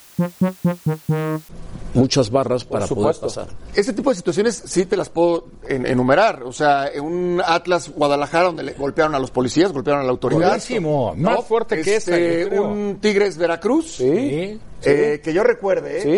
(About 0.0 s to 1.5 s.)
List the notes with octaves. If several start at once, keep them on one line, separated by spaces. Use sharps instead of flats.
F3
F#3
F3
D#3
D#3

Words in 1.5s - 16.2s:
muchas barras para poder pasar. Ese tipo de situaciones sí te las puedo en- enumerar. O sea, en un Atlas Guadalajara donde le golpearon a los policías, golpearon a la autoridad. Buenísimo, más fuerte que Este, creo. Un Tigres Veracruz. Sí. eh, que yo recuerde, ¿eh? Sí.